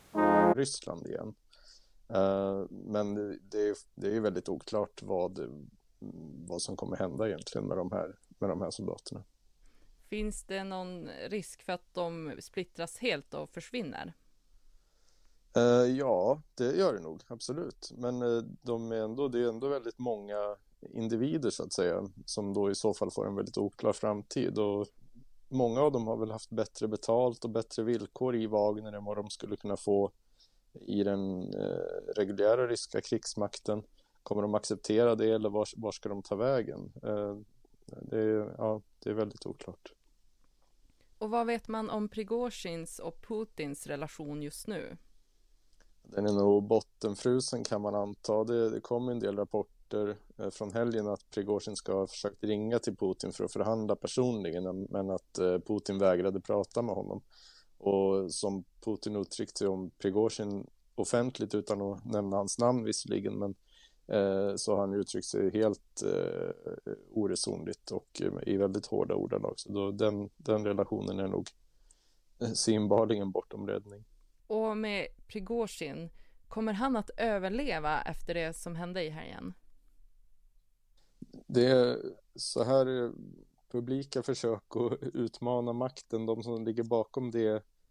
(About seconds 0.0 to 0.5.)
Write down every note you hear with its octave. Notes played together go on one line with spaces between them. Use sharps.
F2 F3 G#3 D#4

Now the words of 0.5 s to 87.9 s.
Ryssland igen. Uh, men det, är, det är väldigt oklart vad, vad som kommer hända egentligen med de, här, med de här soldaterna. Finns det någon risk för att de splittras helt och försvinner? Uh, ja, det gör det nog, absolut. Men uh, de är ändå, det är ändå väldigt många individer så att säga som då i så fall får en väldigt oklar framtid. Och många av dem har väl haft bättre betalt och bättre villkor i Wagner än vad de skulle kunna få i den eh, reguljära ryska krigsmakten. Kommer de acceptera det eller var, var ska de ta vägen? Eh, det, är, ja, det är väldigt oklart. Och vad vet man om Prigozjins och Putins relation just nu? Den är nog bottenfrusen kan man anta. Det, det kom en del rapporter eh, från helgen att Prigozjin ska ha försökt ringa till Putin för att förhandla personligen men att eh, Putin vägrade prata med honom. Och som Putin uttryckte om Prigozjin offentligt utan att nämna hans namn visserligen men eh, så har han uttryckt sig helt eh, oresonligt och eh, i väldigt hårda ordalag. Så då, den, den relationen är nog synbarligen bortom räddning. Och med Prigozjin, kommer han att överleva efter det som hände i helgen? Det är så här publika försök att utmana makten, de som ligger bakom det